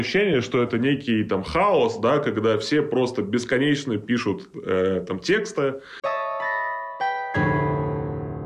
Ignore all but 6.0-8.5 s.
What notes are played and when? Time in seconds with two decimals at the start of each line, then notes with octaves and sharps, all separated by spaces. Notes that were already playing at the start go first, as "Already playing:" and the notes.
6.04 C#5 D#5 E5 A5 D#6
6.40 B5 A6 A#6
7.00 B4 G5 B6
7.34 F1 D2 A2 B5 G#6 C7